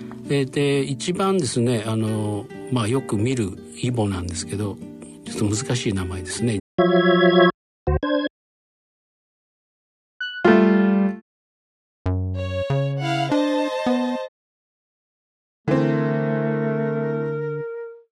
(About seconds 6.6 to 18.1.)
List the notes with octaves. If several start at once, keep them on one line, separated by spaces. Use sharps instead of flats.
F3 F#3 F4 C#5 E5 G#6
D2 F#4 C5
D4 C5 G#6
F#6
G3 A3 F4
F#2
C#5
C#3
E4 F5 F#5
D4 C5 D#5 A5
B3
D3 E3 A3 C4 A#4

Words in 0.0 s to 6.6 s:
でで一番ですねあの、まあ、よく見るイボなんですけどちょっと難しい名前ですね。